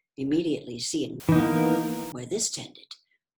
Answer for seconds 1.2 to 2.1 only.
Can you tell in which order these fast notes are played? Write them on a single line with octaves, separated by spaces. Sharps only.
E3 D#4 B3 A#3 A#4